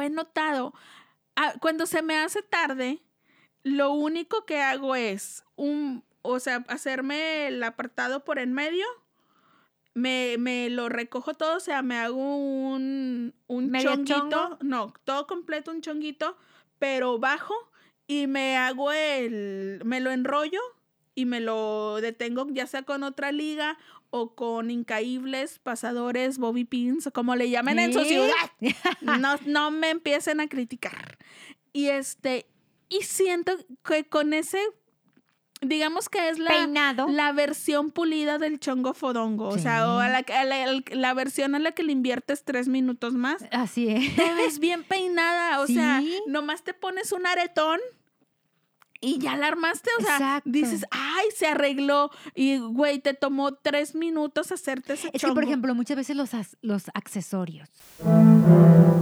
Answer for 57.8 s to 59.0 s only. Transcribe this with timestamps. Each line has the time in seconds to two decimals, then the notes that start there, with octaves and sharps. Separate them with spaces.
58.02 E3 A3
58.41 E3 F3 G3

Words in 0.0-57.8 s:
he notado, ah, cuando se me hace tarde, lo único que hago es un, o sea, hacerme el apartado por en medio. Me, me lo recojo todo, o sea, me hago un, un ¿Medio chonguito. chongo? No, todo completo, un chonguito, pero bajo y me hago el, me lo enrollo y me lo detengo ya sea con otra liga o con incaíbles, pasadores, bobby pins, como le llamen en su ciudad. No, no me empiecen a criticar. Y este, y siento que con ese, digamos que es la, Peinado. la versión pulida del chongo fodongo. O sea, o a la, a la- la versión a la que le inviertes tres minutos más. Así es. Te ves bien peinada. O sea, nomás te pones un aretón. Y ya la armaste, o sea, Exacto. dices, ay, se arregló. Y, güey, te tomó tres minutos hacerte ese Es que, por ejemplo, muchas veces los, los accesorios.